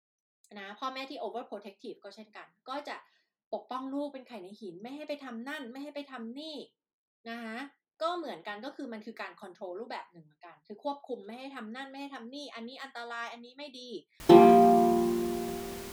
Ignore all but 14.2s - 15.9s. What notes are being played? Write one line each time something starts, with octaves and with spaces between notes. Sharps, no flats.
F3 G3 A#3